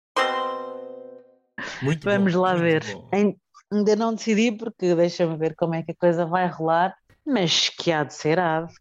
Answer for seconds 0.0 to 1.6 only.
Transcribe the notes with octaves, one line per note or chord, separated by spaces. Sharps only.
B2 C4 C5 C6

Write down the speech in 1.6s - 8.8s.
muito vamos bom, lá ver. Em, Ainda não decidi porque deixa-me ver como é que a coisa vai rolar, mas que há de ser há,